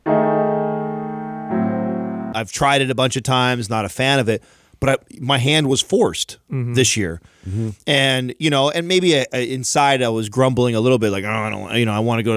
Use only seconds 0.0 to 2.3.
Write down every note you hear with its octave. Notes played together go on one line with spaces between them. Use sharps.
D#3 A3 D#4 G#4
A2 F#3 C4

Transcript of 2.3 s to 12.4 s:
I've tried it a bunch of times, not a fan of it. But I, my hand was forced Mm-hmm. this year, and you know, and maybe uh, inside I was grumbling a little bit, like oh, I don't, you know, I want to go.